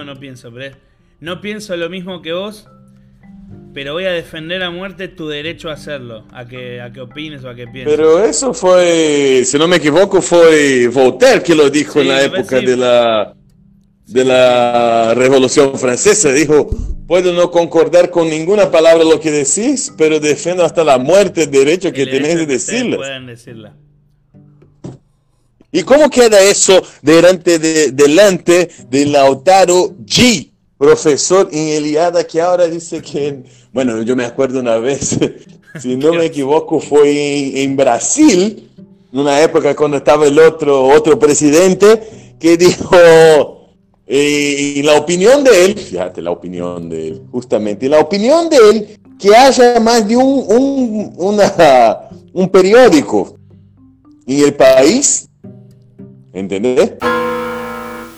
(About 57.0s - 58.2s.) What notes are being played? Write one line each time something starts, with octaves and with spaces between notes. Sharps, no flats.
A1 A#3 B4 C6 F6 G#6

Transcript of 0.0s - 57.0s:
no pienso, pero no pienso lo mismo que vos, pero voy a defender a muerte tu derecho a hacerlo, a que, a que opines o a que pienses. Pero eso fue, si no me equivoco, fue Voltaire que lo dijo en la época de la de la Revolución Francesa. Dijo, puedo no concordar con ninguna palabra lo que decís, pero defiendo hasta la muerte el derecho que tenés de decirla. ¿Y cómo queda eso delante de, delante de Lautaro G? profesor en Eliada que ahora dice que, bueno, yo me acuerdo una vez, si no me equivoco, fue en, Brasil, en una época cuando estaba el otro, otro presidente, que dijo, eh, y la opinión de él, fíjate, la opinión de él, justamente, la opinión de él, que haya más de un, un, una, un periódico en el país ¿Entendés?